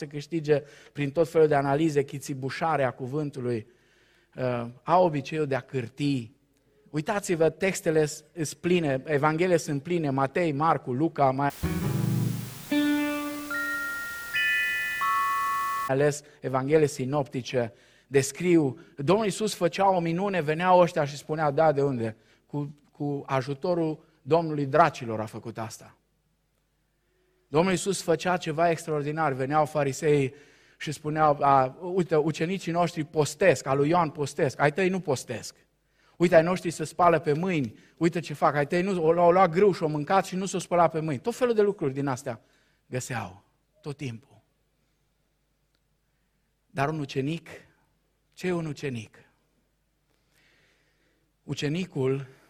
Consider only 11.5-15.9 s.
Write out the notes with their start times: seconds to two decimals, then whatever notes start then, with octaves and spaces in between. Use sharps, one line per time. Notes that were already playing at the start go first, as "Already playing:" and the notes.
11.63 E2 D#3 F#3
11.82 A#2 C#3 E3 G3
12.72 D4
13.51 F6 A#6
14.34 A6 B6 D#7 F#7
15.01 C#6 E6